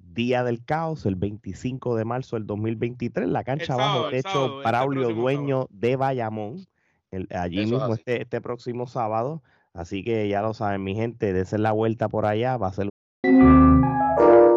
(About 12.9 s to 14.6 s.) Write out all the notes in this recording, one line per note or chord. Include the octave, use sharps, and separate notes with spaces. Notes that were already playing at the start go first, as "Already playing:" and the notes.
C4 F#4 B6
D#2 C3 C4 D6
G#5
E5
D#4 F4 G#4 A#4 B4 D5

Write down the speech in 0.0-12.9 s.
Día del Caos, el 25 de marzo del 2023, la cancha bajo techo Braulio Dueño de Bayamón. allí mismo este, este próximo sábado. Así que ya lo saben, mi gente, dense la vuelta por allá, va a ser